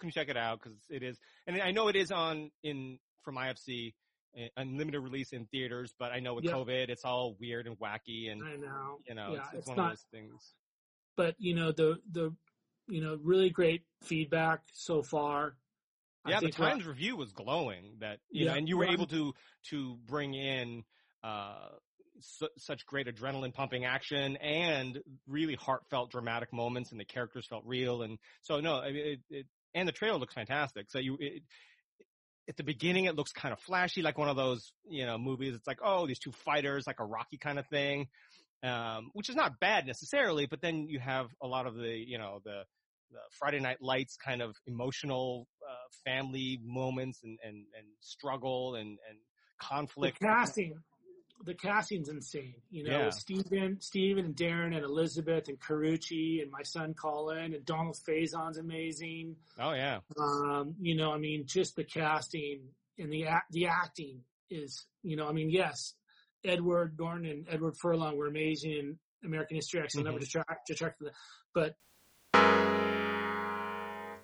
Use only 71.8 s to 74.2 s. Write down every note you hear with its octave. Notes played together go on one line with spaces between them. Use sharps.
F#2 G#3 G#4 A#4 B4 E6